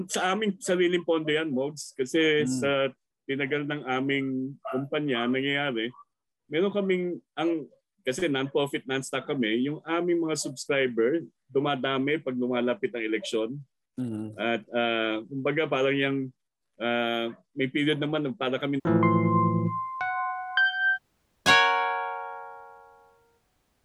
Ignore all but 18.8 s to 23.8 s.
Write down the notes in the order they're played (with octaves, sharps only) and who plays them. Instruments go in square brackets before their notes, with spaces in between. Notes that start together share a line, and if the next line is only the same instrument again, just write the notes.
[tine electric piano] A2 E3 F3
[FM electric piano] C6
[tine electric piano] F#5
[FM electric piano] G6
[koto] A#4 C#5 F#5 G#5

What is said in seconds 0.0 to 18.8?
sa aming sariling pondo yan, Mogs, kasi hmm. sa tinagal ng aming kumpanya, nangyayari, meron kaming, ang kasi non-profit, non-stock kami, yung aming mga subscriber dumadami pag lumalapit ang eleksyon. Mm-hmm. At uh, kumbaga parang yung uh, may period naman para kami